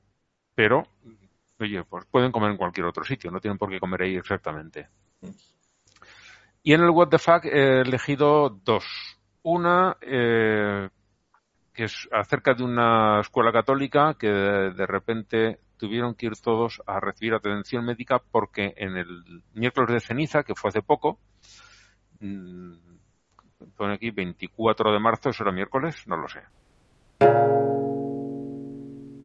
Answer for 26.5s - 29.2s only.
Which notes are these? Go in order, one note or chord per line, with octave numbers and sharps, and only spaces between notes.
A#2 C#3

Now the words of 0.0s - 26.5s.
pero oye, pues pueden comer en cualquier otro sitio, no tienen por qué comer ahí exactamente. Y en el What the Fuck he elegido dos. Una eh, que es acerca de una escuela católica que de, repente tuvieron que ir todos a recibir atención médica porque en el miércoles de ceniza, que fue hace poco, mm, pone aquí 24 de marzo, ¿eso era miércoles? No lo sé.